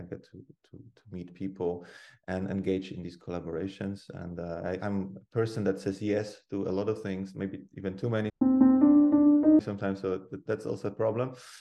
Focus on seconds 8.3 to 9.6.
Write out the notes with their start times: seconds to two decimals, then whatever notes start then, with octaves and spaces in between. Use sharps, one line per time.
8.41 C4
8.61 C4
8.81 D4
9.12 D4
9.43 D#4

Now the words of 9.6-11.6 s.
sometimes. So that's also a problem.